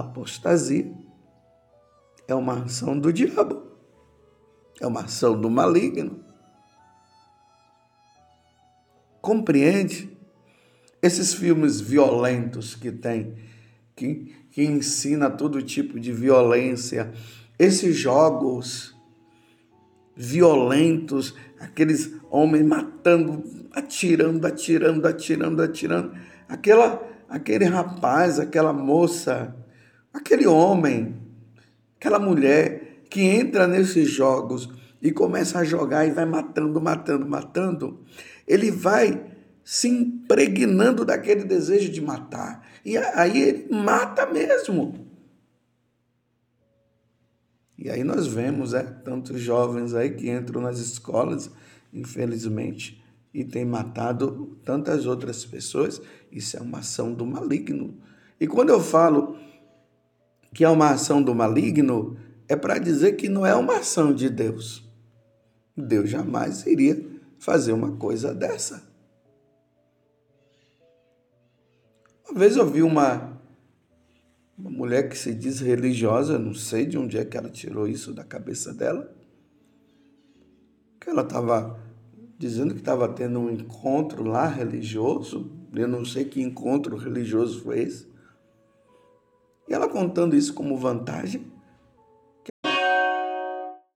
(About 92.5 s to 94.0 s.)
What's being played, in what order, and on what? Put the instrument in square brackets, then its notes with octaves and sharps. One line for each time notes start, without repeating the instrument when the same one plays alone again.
[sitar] D#4 F#4 C#5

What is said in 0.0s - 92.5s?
apostasia é uma ação do diabo, é uma ação do maligno. Compreende? Esses filmes violentos que tem que, que ensina todo tipo de violência. Esses jogos violentos, aqueles homens matando, atirando, atirando, atirando, atirando. Aquela, aquele rapaz, aquela moça, aquele homem, aquela mulher que entra nesses jogos e começa a jogar e vai matando, matando, matando, ele vai se impregnando daquele desejo de matar. E aí ele mata mesmo. E aí nós vemos é, tantos jovens aí que entram nas escolas, infelizmente, e têm matado tantas outras pessoas. Isso é uma ação do maligno. E quando eu falo que é uma ação do maligno, é para dizer que não é uma ação de Deus. Deus jamais iria fazer uma coisa dessa. Uma vez eu vi uma, uma mulher que se diz religiosa, não sei de onde é que ela tirou isso da cabeça dela, que ela estava dizendo que estava tendo um encontro lá religioso, eu não sei que encontro religioso foi esse, e ela contando isso como vantagem, que